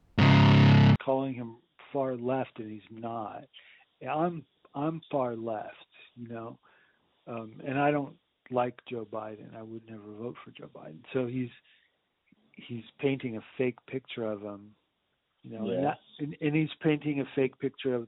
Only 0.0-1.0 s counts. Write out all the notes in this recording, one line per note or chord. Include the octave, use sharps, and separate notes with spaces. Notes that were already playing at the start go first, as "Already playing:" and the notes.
G#2 C#3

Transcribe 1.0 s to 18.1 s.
calling him far left and he's not. I'm I'm far left, you know. Um and I don't like Joe Biden. I would never vote for Joe Biden. So he's he's painting a fake picture of him. You know, and, that, and and he's painting a fake picture of